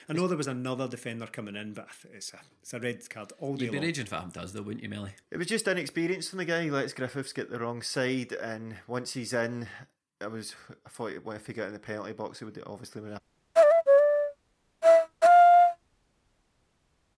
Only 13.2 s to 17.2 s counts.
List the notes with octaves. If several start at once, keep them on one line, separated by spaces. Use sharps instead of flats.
E5
D5
E5
C#5
D5
E5
E5
F5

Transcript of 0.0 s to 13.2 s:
I know there was another defender coming in, but it's a it's a red card all day You'd be long. raging if Adam does, though, wouldn't you, Melly? It was just inexperience from the guy. He lets Griffiths get the wrong side, and once he's in, I was I thought well, if he got in the penalty box, it would obviously win a